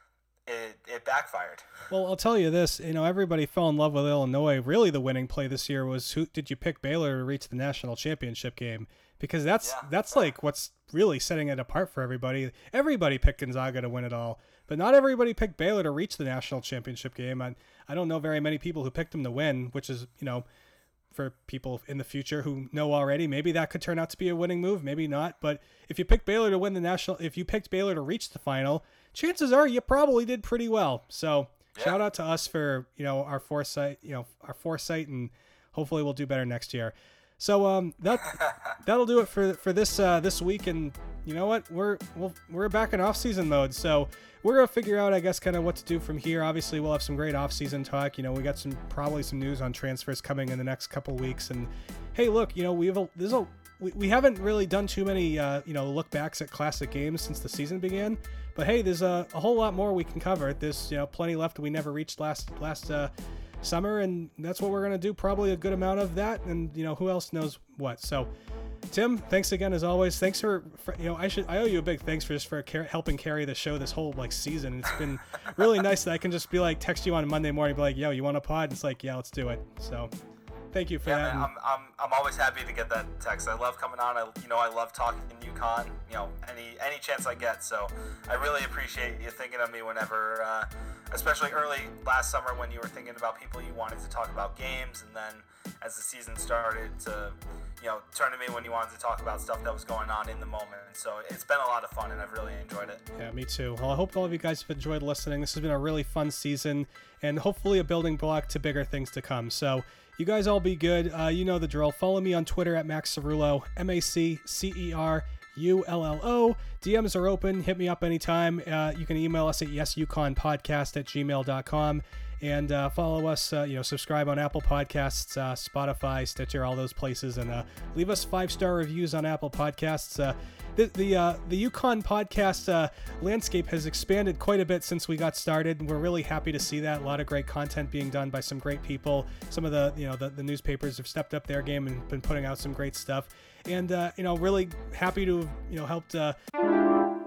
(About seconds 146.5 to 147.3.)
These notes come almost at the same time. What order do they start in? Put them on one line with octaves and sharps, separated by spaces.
D4 F4 G#3 E4 G4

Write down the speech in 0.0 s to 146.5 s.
it it backfired. Well, I'll tell you this, you know, everybody fell in love with Illinois. Really, the winning play this year was who did you pick Baylor to reach the national championship game? Because that's yeah, that's right. like what's really setting it apart for everybody. Everybody picked Gonzaga to win it all, but not everybody picked Baylor to reach the national championship game. I, I don't know very many people who picked them to win, which is, you know, for people in the future who know already, maybe that could turn out to be a winning move, maybe not. But if you picked Baylor to win the national, if you picked Baylor to reach the final, chances are you probably did pretty well. So yeah. shout out to us for, you know, our foresight, you know, our foresight and hopefully we'll do better next year. So um, that that'll do it for for this uh, this week. And you know what? We're we we're back in off season mode, so we're gonna figure out, I guess, kind of what to do from here. Obviously, we'll have some great off season talk. You know, we got some probably some news on transfers coming in the next couple weeks. And hey, look, you know, we have a there's a we, we haven't really done too many uh, you know look backs at classic games since the season began but hey there's a, a whole lot more we can cover there's you know plenty left we never reached last last uh, summer, and that's what we're gonna do. Probably a good amount of that, and you know who else knows what. So, Tim, thanks again as always. Thanks for, for you know I should I owe you a big thanks for just for car- helping carry the show this whole like season. It's been really nice that I can just be like text you on Monday morning, be like, yo, you want a pod? It's like, yeah, let's do it. So thank you for yeah, that. Man, I'm, I'm, I'm always happy to get that text. I love coming on. I you know I love talking in UConn. You know any any chance I get. So I really appreciate you thinking of me whenever, uh, especially early last summer when you were thinking about people you wanted to talk about games, and then as the season started to you know turn to me when you wanted to talk about stuff that was going on in the moment. So it's been a lot of fun, and I've really enjoyed it. Yeah, me too. Well, I hope all of you guys have enjoyed listening. This has been a really fun season, and hopefully a building block to bigger things to come. So you guys all be good. Uh, you know the drill. Follow me on Twitter at Mac Cerullo, M A C C E R U L L O. DMs are open. Hit me up anytime. Uh, you can email us at yesuconpodcast at gmail.com and uh, follow us. Uh, you know, subscribe on Apple Podcasts, uh, Spotify, Stitcher, all those places, and uh, leave us five star reviews on Apple Podcasts. Uh, the the, uh, the UConn podcast landscape has expanded quite a bit since we got started. And we're really happy to see that. A lot of great content being done by some great people. Some of the you know the, the newspapers have stepped up their game and been putting out some great stuff. And you know, really happy to have, you know helped